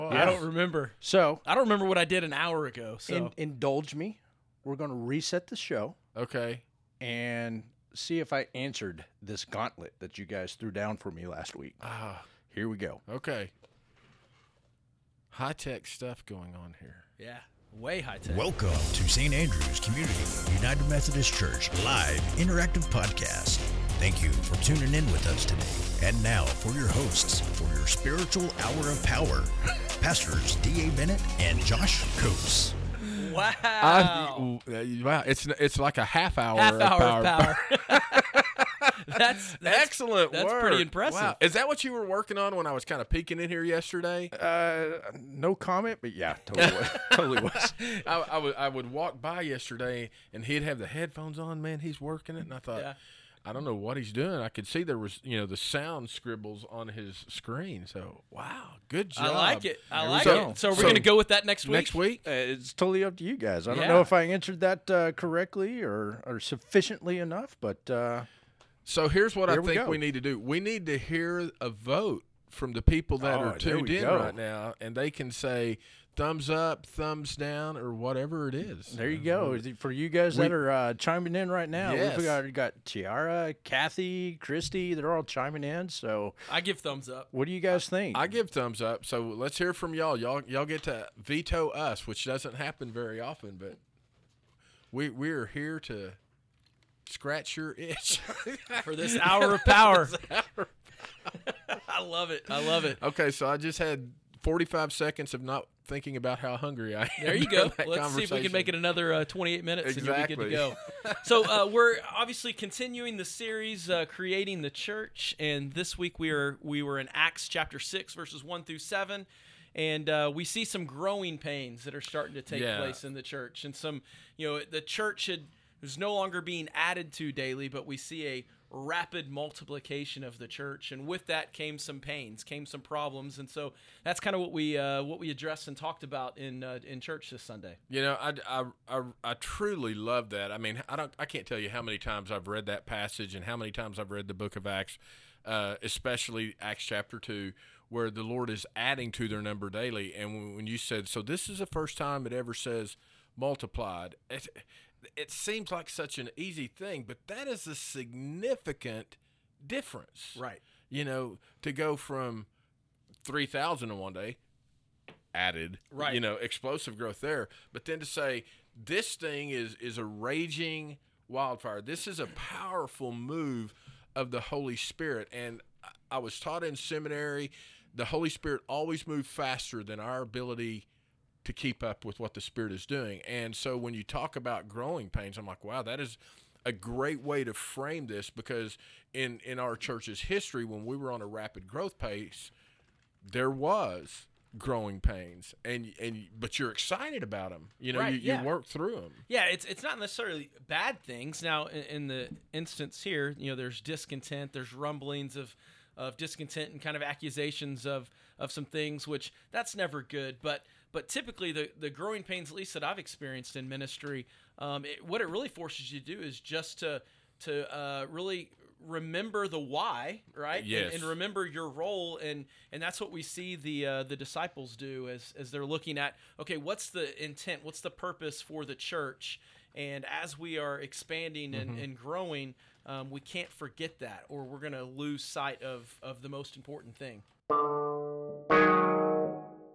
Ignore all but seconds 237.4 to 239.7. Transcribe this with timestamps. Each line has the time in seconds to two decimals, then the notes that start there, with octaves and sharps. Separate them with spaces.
237.50 D3
238.50 D#3 F#3 G#3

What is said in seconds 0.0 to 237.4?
It was. I don't remember. So, I don't remember what I did an hour ago. So in, indulge me. We're going to reset the show Okay. and see if I answered this gauntlet that you guys threw down for me last week. Ah. Here we go. Okay. High tech stuff going on here. yeah, way high tech. Welcome to St. Andrew's Community United Methodist Church live interactive podcast. Thank you for tuning in with us today. And now for your hosts for your spiritual hour of power, Pastors D.A. Bennett and Josh Coates. wow. I- wow, it's it's like a half hour. half of hour power. of power. that's, that's Excellent. That's work. pretty impressive. Wow. Is that what you were working on when I was kind of peeking in here yesterday? Uh, no comment, but yeah, totally was. totally was. I, I would I would walk by yesterday and he'd have the headphones on. Man, he's working it, and I thought. Yeah. I don't know what he's doing. I could see there was, you know, the sound scribbles on his screen. So, wow, good job. I like it. I like go. it. So we're gonna go with that next week. next week. Uh, it's totally up to you guys. I don't Yeah. know if I answered that uh, correctly or, or sufficiently enough, but uh, So here's what I Here we think go. we need to do. We need to hear a vote from the people that Oh, are there tuned in go. right now, and they can say thumbs up, thumbs down, or whatever it is. there you go. For you guys that are uh, chiming in right now, Yes. we've got, got Tiara, Kathy, Christy. They're all chiming in. So, I give thumbs up. what do you guys think? I give thumbs up. So let's hear from y'all. Y'all y'all get to veto us, which doesn't happen very often, but we we're here to scratch your itch. for this hour of power. I love it. I love it. okay, so I just had 45 seconds of not thinking about how hungry I am. There you go. Let's see if we can make it another uh, 28 minutes and you'll be good to go. so uh, we're obviously continuing the series, uh, creating the church, and this week we are we were in Acts chapter six, verses one through seven. And uh, we see some growing pains that are starting to take Yeah. place in the church, and some, you know, the church had was no longer being added to daily, but we see a rapid multiplication of the church, and with that came some pains, came some problems, and so that's kind of what we uh, what we addressed and talked about in uh, in church this Sunday. You know, I, I, I, I truly love that. I mean, I don't, I can't tell you how many times I've read that passage and how many times I've read the book of Acts, uh, especially Acts chapter two, where the Lord is adding to their number daily. And when, when you said, so this is the first time it ever says multiplied, it, it seems like such an easy thing, but that is a significant difference. Right. You know, to go from 3,000 in one day added Right. you know explosive growth there but then to say this thing is is a raging wildfire this is a powerful move of the holy spirit and I- was taught in seminary the holy spirit always moves faster than our ability to keep up with what the spirit is doing and so when you talk about growing pains i'm like wow that is a great way to frame this because in in our church's history when we were on a rapid growth pace there was growing pains and and but you're excited about them you know Right, you, yeah. work through them Yeah, it's it's not necessarily bad things. Now, in, in the instance here, you know, there's discontent, there's rumblings of of discontent and kind of accusations of of some things, which that's never good. But but typically, the the growing pains, at least that I've experienced in ministry, um, it, what it really forces you to do is just to to uh, really remember the why, right? And- Yes. And, remember your role, and and that's what we see the uh, the disciples do as as they're looking at okay, what's the intent, what's the purpose for the church, and as we are expanding and, and growing, um, we can't forget that, or we're going to lose sight of of the most important thing.